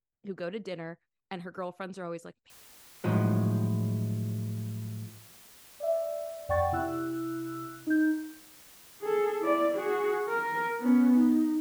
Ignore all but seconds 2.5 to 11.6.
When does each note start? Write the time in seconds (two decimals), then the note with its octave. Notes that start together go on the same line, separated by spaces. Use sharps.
3.04 A2 D#3 F3 F#3 G#3
5.80 D5 E5
6.49 F2 D5 F#5 G5 C#6 A6
6.72 C3 E4 E6 F#6
7.87 D#4 G6
9.01 G#4 A4
9.41 E4 D5
9.76 F#4 G#4
10.29 A#4
10.79 B3 C#4
11.16 D#4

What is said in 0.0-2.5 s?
who go to dinner and her girlfriends are always like